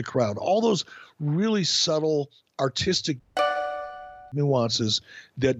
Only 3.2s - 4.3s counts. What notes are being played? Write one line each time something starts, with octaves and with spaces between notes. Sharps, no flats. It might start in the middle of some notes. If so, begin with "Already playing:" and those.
D5 F#5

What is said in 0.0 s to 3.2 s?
crowd. All those really subtle artistic